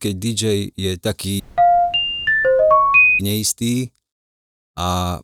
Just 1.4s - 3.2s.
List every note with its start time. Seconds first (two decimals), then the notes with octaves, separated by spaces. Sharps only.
1.58 F5
1.94 F7
2.27 A6
2.45 C5
2.59 D#5
2.71 C#6
2.94 D#7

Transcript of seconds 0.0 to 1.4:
keď DJ je taký